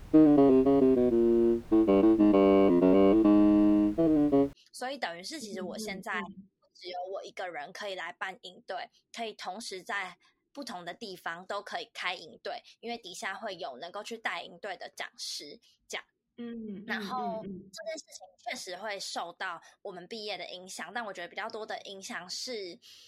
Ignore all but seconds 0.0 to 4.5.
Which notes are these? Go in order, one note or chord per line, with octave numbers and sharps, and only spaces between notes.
D#3
D3
C#3
C3
C#3
C3
B2
A#2
A2
G2
A2
G#2
G2
F2
F#2
G2
A2
G#2
E3
D#3
D3
C#3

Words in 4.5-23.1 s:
所以等于是其实我现在只有我一个人可以来办营队，可以同时在不同的地方都可以开营队，因为底下会有能够去带营队的讲师讲。嗯，然后这件事情确实会受到我们毕业的影响，但我觉得比较多的影响是